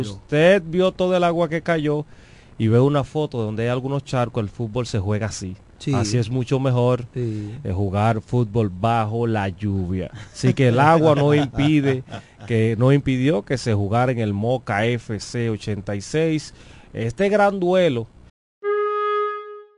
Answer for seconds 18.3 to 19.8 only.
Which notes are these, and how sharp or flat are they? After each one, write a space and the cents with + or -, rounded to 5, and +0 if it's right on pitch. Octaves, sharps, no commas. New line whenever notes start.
G#4 +5